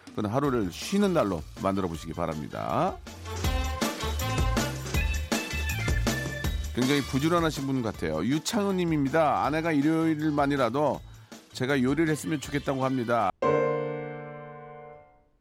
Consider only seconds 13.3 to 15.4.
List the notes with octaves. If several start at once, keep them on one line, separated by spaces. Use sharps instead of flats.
D3 A#3 D4 C5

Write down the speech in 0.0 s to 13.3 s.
그런 하루를 쉬는 날로 만들어 보시기 바랍니다. 굉장히 부지런하신 분 같아요. 유창은 님입니다. 아내가 일요일만이라도 제가 요리를 했으면 좋겠다고 합니다.